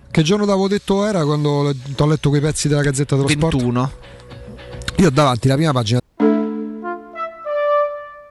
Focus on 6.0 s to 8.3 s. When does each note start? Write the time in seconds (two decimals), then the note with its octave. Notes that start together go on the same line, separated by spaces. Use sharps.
6.19 A3 D4 E4 A4
6.82 F4
7.14 E5
7.46 D5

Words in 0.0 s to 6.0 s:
Che giorno d'avevo detto era quando ho letto quei pezzi della Gazzetta dello 21. Sport? Io ho davanti la prima pagina